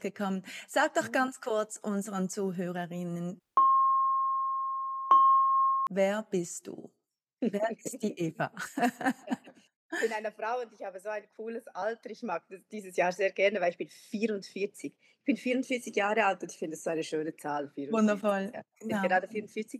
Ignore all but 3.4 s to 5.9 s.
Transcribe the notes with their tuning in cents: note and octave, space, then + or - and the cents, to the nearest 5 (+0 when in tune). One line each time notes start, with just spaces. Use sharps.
C6 +40
C6 +45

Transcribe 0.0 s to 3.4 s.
gekommen. Sag doch ganz kurz unseren Zuhörerinnen,